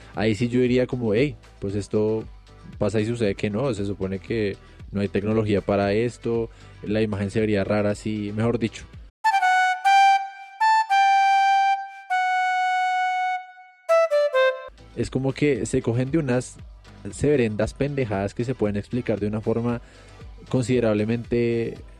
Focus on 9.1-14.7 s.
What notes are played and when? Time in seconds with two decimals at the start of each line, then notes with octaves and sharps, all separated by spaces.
9.24 A5
9.32 G5
9.41 F#5
9.85 G5
10.60 A5
10.90 G5
12.10 F#5
13.89 E5
14.11 D5
14.33 C5